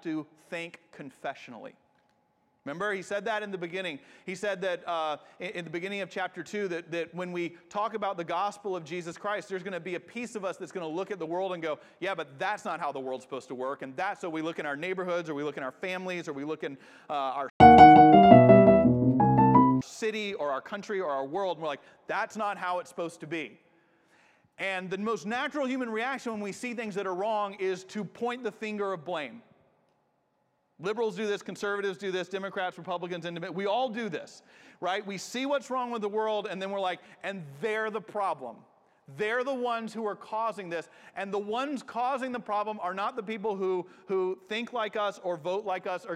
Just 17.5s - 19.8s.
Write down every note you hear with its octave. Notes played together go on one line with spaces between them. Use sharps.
D#2 F#5
D#3 F#5
D#3 F#5
G3 F5
F5
B2 E5
G3 E5
E2 E5
B2
C3
C2 G#5
C2 A5
C3 B5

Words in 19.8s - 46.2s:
city or our country or our world and we're like, that's not how it's supposed to be. And the most natural human reaction when we see things that are wrong is to point the finger of blame. Liberals do this, conservatives do this, Democrats, Republicans, independent. We all do this, right? We see what's wrong with the world, and then we're like, and they're the problem. They're the ones who are causing this. And the ones causing the problem are not the people who, who think like us or vote like us or